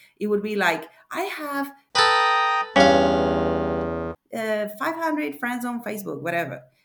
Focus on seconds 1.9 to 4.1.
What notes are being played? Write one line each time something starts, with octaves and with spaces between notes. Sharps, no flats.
A4 B4 G5 A#5 D#6
E2 G2 C#4 F5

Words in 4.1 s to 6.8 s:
uh, 500 friends on Facebook, whatever.